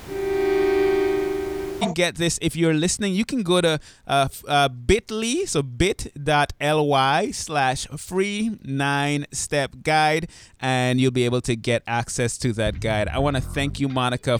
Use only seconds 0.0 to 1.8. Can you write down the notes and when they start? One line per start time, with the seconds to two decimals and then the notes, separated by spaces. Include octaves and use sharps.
0.10 D#4 F#4 G4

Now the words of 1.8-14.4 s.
can get this if you're listening. You can go to uh, uh, Bitly, so bit.ly slash free nine step guide, and you'll be able to get access to that guide. I want to thank you, Monica,